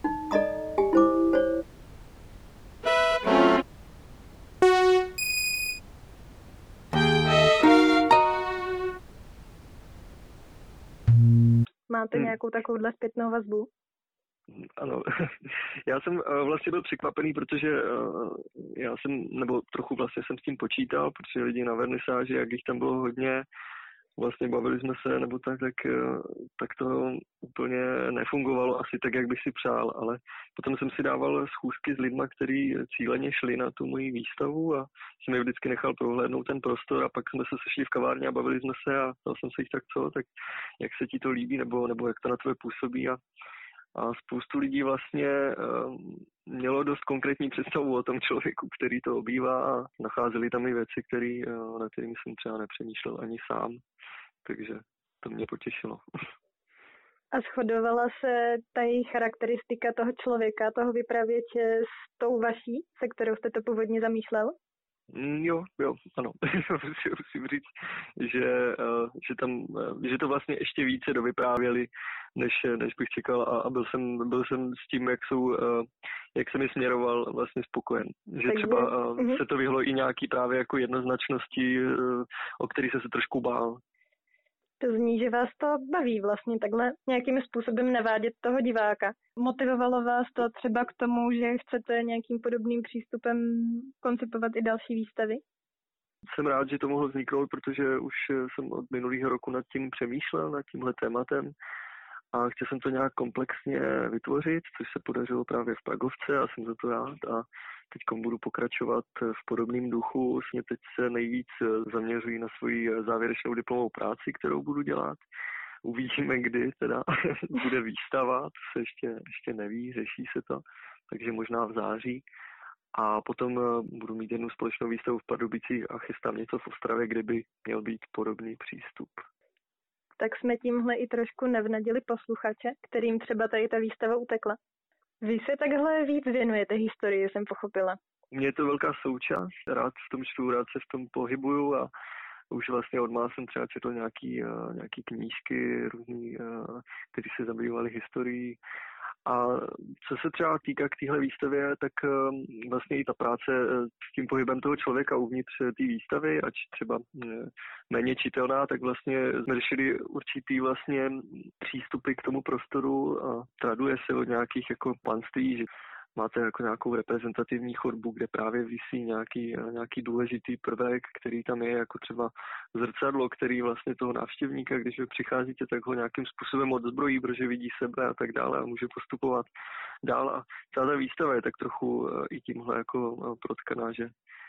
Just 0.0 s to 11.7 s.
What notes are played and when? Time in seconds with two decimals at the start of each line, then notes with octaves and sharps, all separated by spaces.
0.04 D#4
0.31 A4 D5 D#5 A#5 D#6
0.78 G4 G#5
0.93 E4 C5 D6
1.33 C5 C#5
2.86 B4 E5
3.26 F#3 A3 C4 C#4 F4
4.62 F#4
5.18 D#7
6.93 D#2 G#4 G5
7.25 A4 D#5 E5
7.63 D#4 F#4 A#4 F5
8.11 F#4 D#5 A#5
11.08 A#2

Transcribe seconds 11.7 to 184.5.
Máte hmm. nějakou takovouhle zpětnou vazbu? Ano, já jsem uh, vlastně byl překvapený, protože uh, já jsem, nebo trochu vlastně jsem s tím počítal, protože lidi na vernisáži, jak jich tam bylo hodně, vlastně bavili jsme se, nebo tak, tak, uh, tak to úplně nefungovalo asi tak, jak bych si přál, ale potom jsem si dával schůzky s lidma, kteří cíleně šli na tu moji výstavu a jsem je vždycky nechal prohlédnout ten prostor a pak jsme se sešli v kavárně a bavili jsme se a ptal jsem se jich tak co, tak jak se ti to líbí nebo, nebo jak to na tebe působí? A a spoustu lidí vlastně um, mělo dost konkrétní představu o tom člověku, který to obývá a nacházeli tam i věci, který, uh, na kterými jsem třeba nepřemýšlel ani sám. Takže to mě potěšilo. A shodovala se ta její charakteristika toho člověka, toho vypravěče s tou vaší, se kterou jste to původně zamýšlel? Mm, jo, jo, ano. Musím říct, že, uh, že, tam, uh, že to vlastně ještě více dovyprávěli, než, než bych čekal a, a byl, jsem, byl jsem s tím, jak, jsou, jak jsem mi směroval, vlastně spokojen. Že Takže, třeba uh, uh-huh. se to vyhlo i nějaký právě jako jednoznačnosti, o který se se trošku bál. To zní, že vás to baví vlastně takhle nějakým způsobem navádět toho diváka. Motivovalo vás to třeba k tomu, že chcete nějakým podobným přístupem koncipovat i další výstavy? Jsem rád, že to mohlo vzniknout, protože už jsem od minulého roku nad tím přemýšlel, nad tímhle tématem a chtěl jsem to nějak komplexně vytvořit, což se podařilo právě v Pragovce a jsem za to rád a teď budu pokračovat v podobném duchu. Vlastně teď se nejvíc zaměřuji na svoji závěrečnou diplomovou práci, kterou budu dělat. Uvidíme, kdy teda bude výstava, to se ještě, ještě neví, řeší se to, takže možná v září. A potom budu mít jednu společnou výstavu v Pardubicích a chystám něco v Ostravě, kde by měl být podobný přístup tak jsme tímhle i trošku nevnadili posluchače, kterým třeba tady ta výstava utekla. Vy se takhle víc věnujete historii, jsem pochopila. Mně je to velká součást, rád v tom čtu, rád se v tom pohybuju a už vlastně od jsem třeba četl nějaký, uh, nějaký knížky různý, uh, které se zabývaly historií. A co se třeba týká k téhle výstavě, tak uh, vlastně i ta práce uh, s tím pohybem toho člověka uvnitř té výstavy, ať třeba uh, méně čitelná, tak vlastně jsme řešili určitý vlastně přístupy k tomu prostoru a traduje se od nějakých jako panství, že máte jako nějakou reprezentativní chodbu, kde právě vysí nějaký, nějaký důležitý prvek, který tam je jako třeba zrcadlo, který vlastně toho návštěvníka, když vy přicházíte, tak ho nějakým způsobem odzbrojí, protože vidí sebe a tak dále a může postupovat dál. A celá ta výstava je tak trochu eh, i tímhle jako eh, protkaná, že